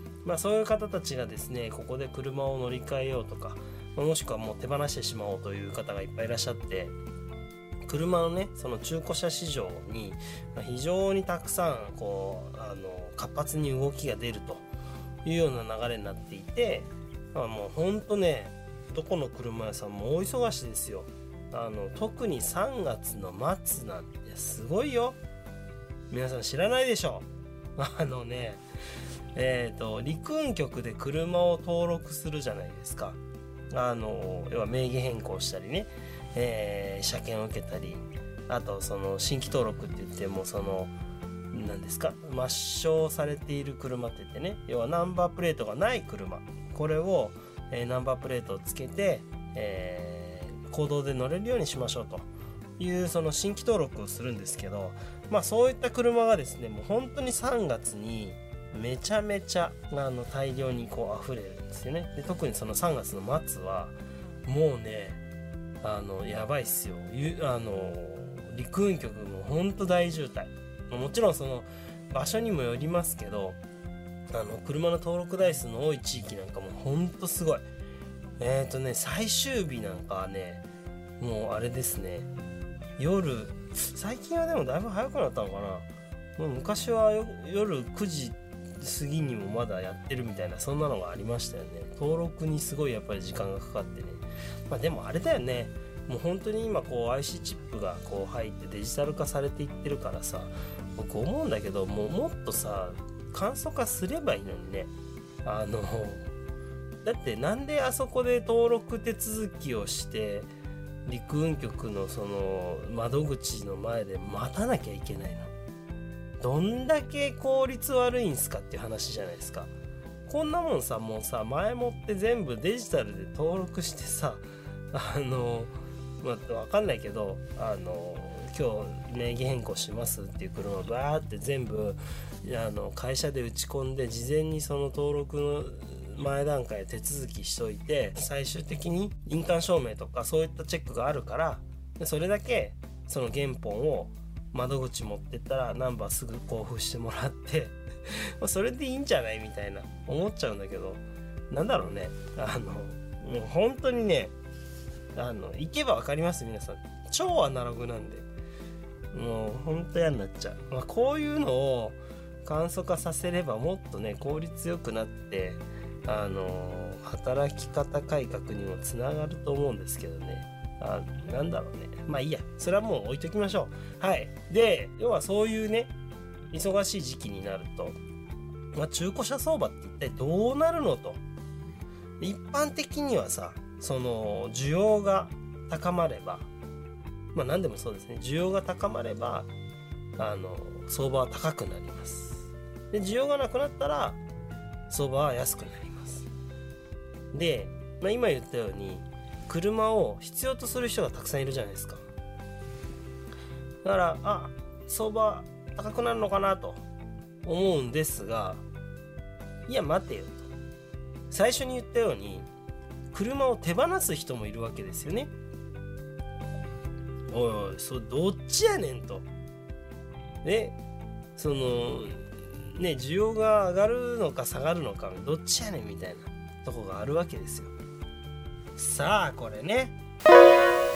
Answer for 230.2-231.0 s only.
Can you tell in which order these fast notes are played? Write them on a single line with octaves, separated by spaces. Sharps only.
D#5 F4 B4 C#5